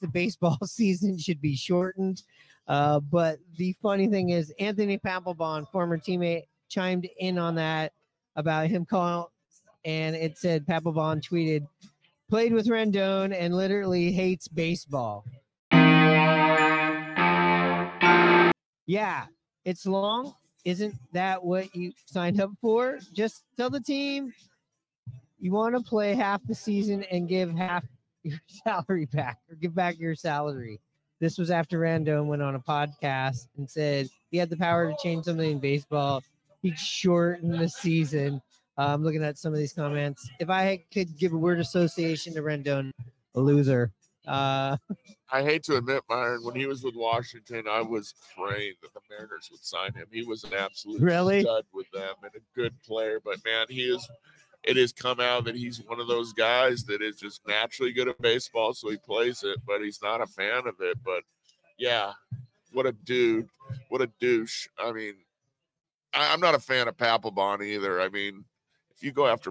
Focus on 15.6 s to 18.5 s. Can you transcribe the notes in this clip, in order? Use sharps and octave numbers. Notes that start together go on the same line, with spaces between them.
D#3 E3 C4 F#7
A6
F2
D#2 F3 A5 F6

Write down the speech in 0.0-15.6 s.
the baseball season should be shortened. Uh, but the funny thing is, Anthony Papelbon, former teammate, chimed in on that about him calling, and it said Papelbon tweeted, played with Rendon and literally hates baseball.